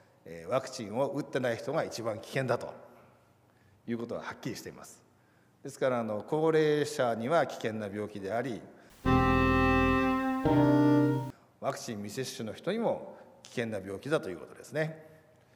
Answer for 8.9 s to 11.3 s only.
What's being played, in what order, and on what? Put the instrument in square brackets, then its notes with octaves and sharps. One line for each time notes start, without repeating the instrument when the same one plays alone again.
[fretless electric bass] E1 [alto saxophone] C4 [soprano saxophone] G4
[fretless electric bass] C3 D#3 [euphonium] D4 [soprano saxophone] A#4